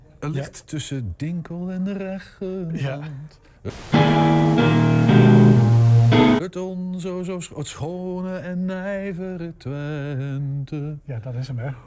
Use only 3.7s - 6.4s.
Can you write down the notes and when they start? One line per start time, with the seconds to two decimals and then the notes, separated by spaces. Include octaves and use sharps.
3.94 D#3 A#3 E4 G#4 D5 G#5
4.58 A#2 D#3 A#3
5.09 B2 D3 D#3 G#3 F#4 G4
5.56 A#2
6.12 A3 B3 D#4 G#4 A4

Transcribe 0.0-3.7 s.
Er ligt tussen Dinkel en de Rechtenland. Ja.